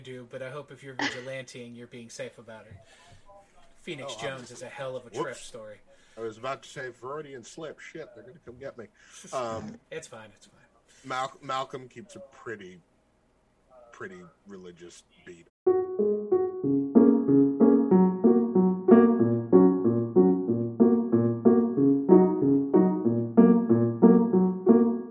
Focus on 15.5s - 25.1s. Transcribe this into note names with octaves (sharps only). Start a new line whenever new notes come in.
F#4
G#3
F#4
C#3
A#3 C#4 G#4
C#3
A#3 C#4 G#4
F#3
A#3 F#4
F#3
A#3 F#4
A#2
F#3 C#4 F#4
A#2
F#3 C#4 F#4
A#2
A#3 F#4
A#2
A#3 F#4
C#3
F#3 D#4 F#4
C#3
F#3 D#4 F#4
A#2
F#3 A#3
A#2
F#3 A#3
F#3
A#3 F#4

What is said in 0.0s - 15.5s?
do, but I hope if you're vigilanting, you're being safe about it. Phoenix Oh, Jones is a hell of a trip story. I was about to say Freudian slip. Shit, they're going to come get me. Um, It's fine. It's fine. Mal- Malcolm keeps a pretty, pretty religious beat